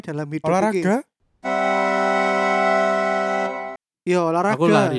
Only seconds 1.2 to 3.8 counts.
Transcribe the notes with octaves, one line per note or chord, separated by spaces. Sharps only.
G3 C4 E5 F#5